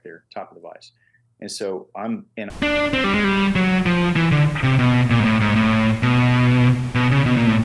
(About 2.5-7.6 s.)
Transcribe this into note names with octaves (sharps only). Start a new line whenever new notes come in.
D4
C4
G3
G#3
G3
F#3
F3
E3
D3
C3
B2
A#2
G#2
A2
G#2
A2
B2
B2
C#3
B2
A#2
A2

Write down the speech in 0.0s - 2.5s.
there, top of the vise. And so I'm and